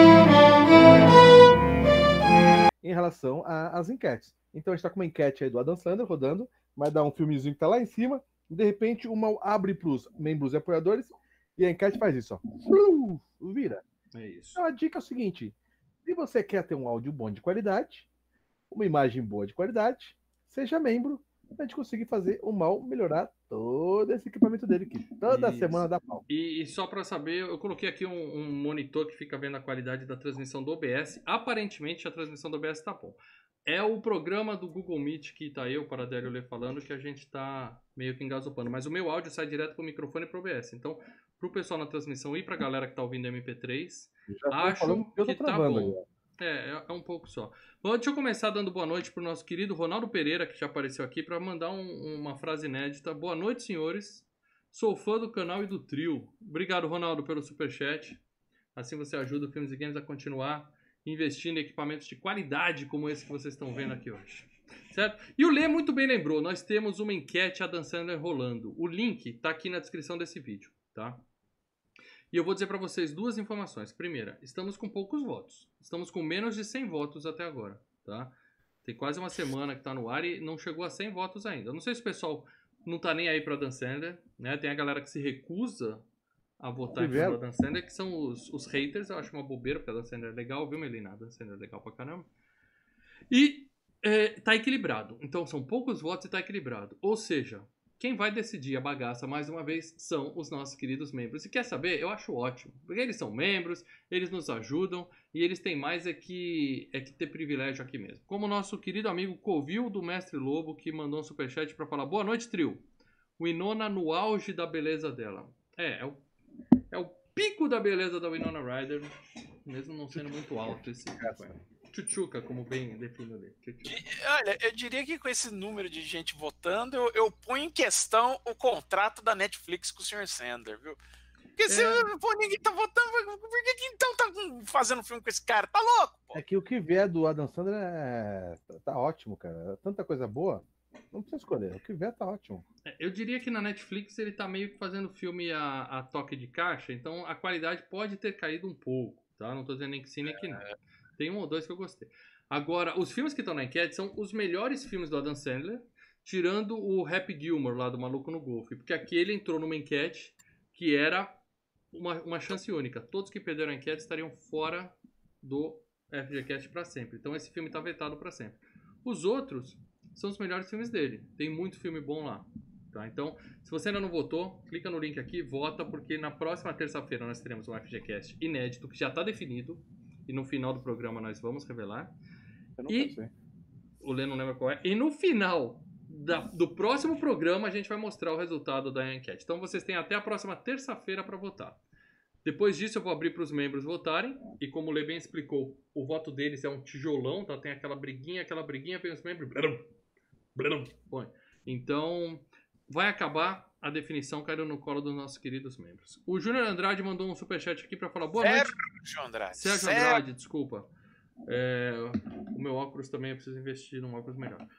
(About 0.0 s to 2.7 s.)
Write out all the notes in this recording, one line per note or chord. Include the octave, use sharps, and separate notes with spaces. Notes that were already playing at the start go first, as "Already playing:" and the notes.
Already playing: A1 G#2 F3 E4
D4
A1 G#2 E3 A3 C4 E4
B4
D2 C3 F3
D5
G#2 F3 A3 G#5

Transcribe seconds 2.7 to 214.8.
em relação a- às enquetes. Então a gente está com uma enquete aí do Adam Sandler rodando, vai dar um filmezinho que tá lá em cima, e de repente uma abre para os membros e apoiadores, e a enquete faz isso, ó. Vira. É isso. Então a dica é o seguinte: se você quer ter um áudio bom de qualidade, uma imagem boa de qualidade, seja membro, pra gente conseguir fazer o mal melhorar todo esse equipamento dele, que toda Isso. semana dá pau. E, e só para saber, eu coloquei aqui um, um monitor que fica vendo a qualidade da transmissão do OBS. Aparentemente a transmissão do OBS tá bom. É o programa do Google Meet que tá eu, para Paradélio Lê falando, que a gente tá meio que engasopando. Mas o meu áudio sai direto pro microfone e pro OBS. Então, pro pessoal na transmissão e pra galera que tá ouvindo MP3, Já tô Acho que tá bom. agora. É, é, é um pouco só. Bom, deixa eu começar dando boa noite pro nosso querido Ronaldo Pereira, que já apareceu aqui, para mandar um- uma frase inédita. Boa noite, senhores. Sou fã do canal e do trio. Obrigado, Ronaldo, pelo superchat. Assim você ajuda o Filmes e Games a continuar investindo em equipamentos de qualidade como esse que vocês estão vendo aqui hoje. Certo? E o Lê muito bem lembrou, nós temos uma enquete a Dan Sandler rolando. O link tá aqui na descrição desse vídeo, tá? E eu vou dizer para vocês duas informações. Primeira, estamos com poucos votos. Estamos com menos de 100 votos até agora, tá? Tem quase uma semana que tá no ar e não chegou a 100 votos ainda. Eu não sei se o pessoal não tá nem aí pra Dan Sandler, né? Tem a galera que se recusa a votar em favor da Dan Sandler, que são os, os haters. Eu acho uma bobeira, porque a Dan Sandler é legal, viu, Melina? A Dan Sandler é legal pra caramba. E é, tá equilibrado. Então são poucos votos e tá equilibrado. Ou seja, quem vai decidir a bagaça mais uma vez são os nossos queridos membros. E quer saber? Eu acho ótimo. Porque eles são membros, eles nos ajudam e eles têm mais é que, é que ter privilégio aqui mesmo. Como o nosso querido amigo Covil do Mestre Lobo, que mandou um superchat para falar: Boa noite, trio. Winona no auge da beleza dela. É, é o, é o pico da beleza da Winona Ryder, mesmo não sendo muito alto esse. Chuchuca, como bem definido ali. Olha, eu diria que com esse número de gente votando, eu, eu ponho em questão o contrato da Netflix com o Sr. Sander, viu? Porque se é. pô, ninguém tá votando, por que, que então tá fazendo filme com esse cara? Tá louco, pô? É que o que vier do Adam Sandler é... tá ótimo, cara. Tanta coisa boa. Não precisa escolher. O que vier tá ótimo. É, eu diria que na Netflix ele tá meio que fazendo filme a, a toque de caixa, então a qualidade pode ter caído um pouco, tá? Não tô dizendo nem que sim, nem que não. Tem um ou dois que eu gostei. Agora, os filmes que estão na enquete são os melhores filmes do Adam Sandler, tirando o Happy Gilmore lá do Maluco no Golfe. Porque aqui ele entrou numa enquete que era uma, uma chance única. Todos que perderam a enquete estariam fora do FGCast para sempre. Então esse filme está vetado para sempre. Os outros são os melhores filmes dele. Tem muito filme bom lá. Tá? Então, se você ainda não votou, clica no link aqui, vota, porque na próxima terça-feira nós teremos um FGCast inédito que já está definido e no final do programa nós vamos revelar. e pensei. o Lê não lembra qual é. E no final da, do próximo programa a gente vai mostrar o resultado da enquete. Então vocês têm até a próxima terça-feira para votar. Depois disso eu vou abrir para os membros votarem e como o Lê bem explicou, o voto deles é um tijolão, tá? Tem aquela briguinha, aquela briguinha, vem os membros. Põe. Então vai acabar a definição caiu no colo dos nossos queridos membros. O Júnior Andrade mandou um superchat aqui para falar boa Sérgio noite. Andrade. Sérgio Sérgio Andrade, desculpa. É, o meu óculos também eu preciso investir num óculos melhor.